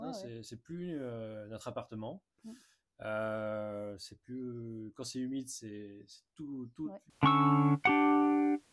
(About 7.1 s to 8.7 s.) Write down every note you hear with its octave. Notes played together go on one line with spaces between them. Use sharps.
D3 C#4 C#6 E6
D4 G4 F#5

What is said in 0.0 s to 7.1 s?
Ouais, ouais. C'est- C'est plus euh, notre appartement. Mm. Euh, c'est plus quand c'est humide, c'est tout, tout, Ouais.